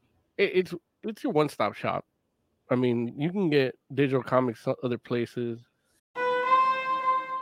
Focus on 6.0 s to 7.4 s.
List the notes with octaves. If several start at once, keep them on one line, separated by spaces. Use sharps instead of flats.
B4
C5
C5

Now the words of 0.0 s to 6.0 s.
it, it's it's your one stop shop. I mean, you can get digital comics other places,